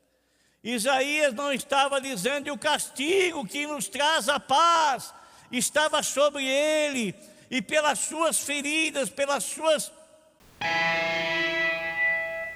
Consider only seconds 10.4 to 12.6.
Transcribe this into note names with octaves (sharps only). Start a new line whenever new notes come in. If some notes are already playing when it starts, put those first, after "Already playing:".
E5 G#5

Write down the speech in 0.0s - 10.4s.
Isaías não estava dizendo que o castigo que nos traz a paz estava sobre ele, e pelas suas feridas, pelas suas